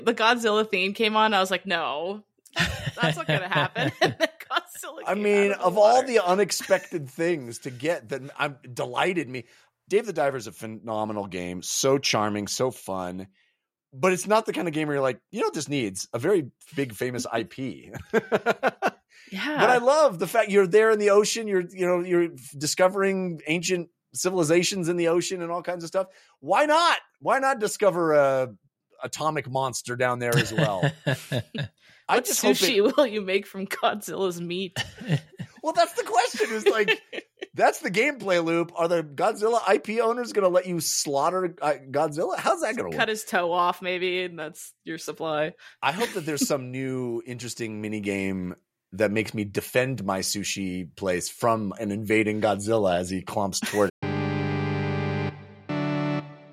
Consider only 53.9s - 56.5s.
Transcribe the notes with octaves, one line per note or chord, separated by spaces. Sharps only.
G2 D3 G#3 G4
D3 F#3 D4 E5